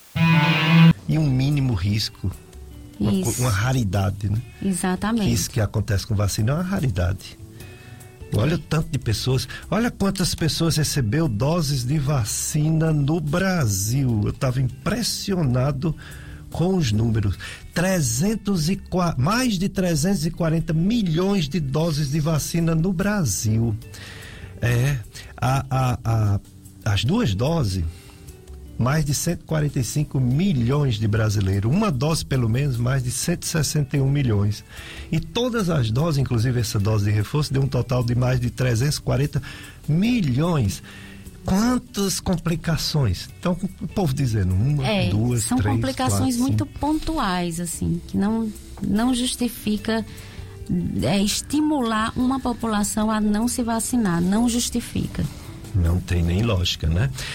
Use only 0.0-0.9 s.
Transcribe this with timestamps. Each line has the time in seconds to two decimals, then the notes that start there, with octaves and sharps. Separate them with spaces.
0.16 E3
0.33 D3
0.43 E3
0.50 D#3
0.67 E3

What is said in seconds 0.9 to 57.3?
e um mínimo risco. Uma, uma, raridade, né? Exatamente. Que isso que acontece com vacina é uma raridade. Olha o tanto de pessoas. Olha quantas pessoas recebeu doses de vacina no Brasil. Eu estava impressionado com os números. 304, mais de 340 milhões de doses de vacina no Brasil. É, a, a, a, as duas doses mais de 145 milhões de brasileiros. Uma dose, pelo menos, mais de 161 milhões. E todas as doses, inclusive essa dose de reforço, deu um total de mais de 340 milhões. Quantas complicações? Então, o povo dizendo uma, é, duas, são três. São complicações quatro, muito pontuais, assim, que não, não justifica é, estimular uma população a não se vacinar. Não justifica. Não tem nem lógica, né?